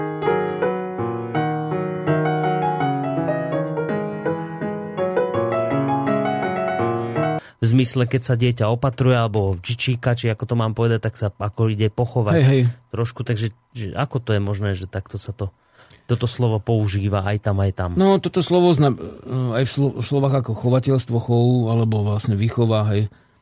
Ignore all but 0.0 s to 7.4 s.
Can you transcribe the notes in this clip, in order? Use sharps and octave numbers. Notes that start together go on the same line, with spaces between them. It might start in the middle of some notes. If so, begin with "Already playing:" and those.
Already playing: D#3 G#4
G#4
F#3 A#4
F#3 B4
A#2
D#3 F#5
F#3
D#3 E5
F#5
F#3 F#5
G#5
C#3 F#5
E5
E3
D#5
D#3 C#5
A#4
G#3
E3 B4
G#3
F#3 C#5
B4
A#2 C#5
E5
C#3 E5
G#5
G#3 E5
F#5
F#3 F#5
E5
F#5
A#2
D#3 E5
F#5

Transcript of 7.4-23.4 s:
V zmysle, keď sa dieťa opatruje, alebo čičíka, či ako to mám povedať, tak sa ako ide pochovať hej, hej. trošku. Takže že, ako to je možné, že takto sa to toto slovo používa aj tam, aj tam. No, toto slovo zna, aj v, slo, v slovách ako chovateľstvo chov, alebo vlastne výchova, hej,